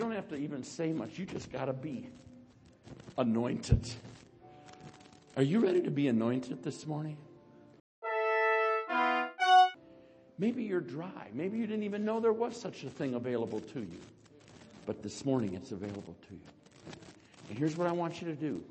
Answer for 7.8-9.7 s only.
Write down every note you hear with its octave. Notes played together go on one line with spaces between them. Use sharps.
A4 E5
B3 E4 F4
F#4 F#5